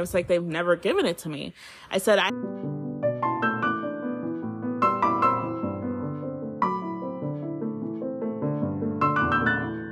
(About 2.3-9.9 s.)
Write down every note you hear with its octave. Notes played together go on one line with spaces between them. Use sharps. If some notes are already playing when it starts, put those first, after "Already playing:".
Already playing: B3
G3
D3
B3
B2 D5
E4 A5 C6
A3 E6 G6
E3 D6 F#6
D4
B3
E3
A2
B3
G3 C6 E6
E4 B5 D6
C4 C6 E6
E3
G2
B3
D3
C4
A3
F#3 B5 D6
E4
C4
D3
E4
A3
E3
C4
A3
D3
G2
A3
D3 C6 E6
D6 F#6
E2
E6 G6
A3 F#6 A6
E3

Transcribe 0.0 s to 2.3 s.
was like, they've never given it to me. I said, I